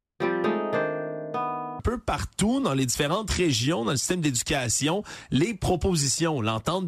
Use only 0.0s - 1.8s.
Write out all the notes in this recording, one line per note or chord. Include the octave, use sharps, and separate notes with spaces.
F3 G3 C4
G#3 A3 D#4
D#3 D4 C5
B3